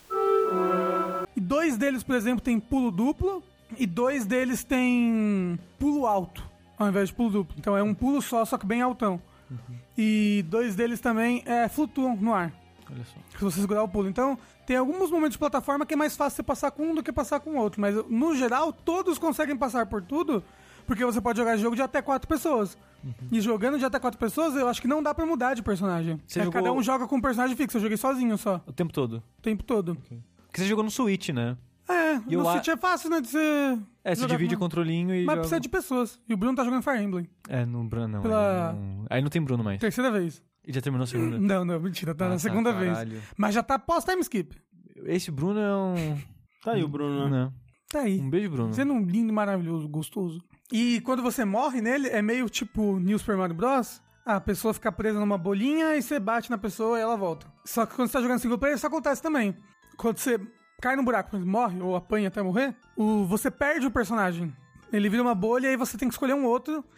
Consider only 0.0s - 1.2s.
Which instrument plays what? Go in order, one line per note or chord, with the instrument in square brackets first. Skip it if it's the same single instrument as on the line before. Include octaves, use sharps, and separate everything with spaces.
[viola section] G4 A4 [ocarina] E6
[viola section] F3 F#3 E4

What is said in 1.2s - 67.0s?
E dois deles, por exemplo, tem pulo duplo. E dois deles têm pulo alto, ao invés de pulo duplo. Então é um pulo só, só que bem altão. E dois deles também é, flutuam no ar Olha só. se você segurar o pulo. Então, tem alguns momentos de plataforma que é mais fácil você passar com um do que passar com o outro. Mas, no geral, todos conseguem passar por tudo, porque você pode jogar jogo de até quatro pessoas. E jogando de até quatro pessoas, eu acho que não dá pra mudar de personagem. Você É, jogou- Cada um joga com um personagem fixo. Eu joguei sozinho só, O tempo todo. o tempo todo. Porque você jogou no Switch, né? É, E no eu a- Switch é fácil, né, de você... É, você divide o com- controlinho e. Mas joga- precisa de pessoas. E o Bruno tá jogando Fire Emblem. É, no Bruno não. Pela- não- Aí não tem Bruno mais. Terceira vez. E já terminou a segunda. Não, não, mentira, tá Ah, na tá, segunda caralho. vez. Mas já tá pós-time skip. Esse Bruno é um. Tá aí o Bruno, né? Não. Tá aí. Um beijo, Bruno. Sendo um lindo, maravilhoso, gostoso. E quando você morre nele, é meio tipo New Super Mario Bros. A pessoa fica presa numa bolinha e você bate na pessoa e ela volta. Só que quando você tá jogando single player, isso acontece também. Quando você cai no buraco, mas morre ou apanha até morrer, o, você perde o personagem. Ele vira uma bolha e aí você tem que escolher um outro.